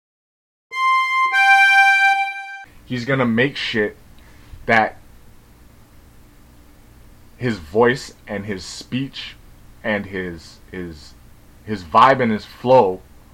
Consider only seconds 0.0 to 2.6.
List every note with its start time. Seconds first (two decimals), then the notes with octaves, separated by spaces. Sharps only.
0.72 C6
1.33 G5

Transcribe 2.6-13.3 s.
he's to make shit that his voice and his speech and his his his vibe and his flow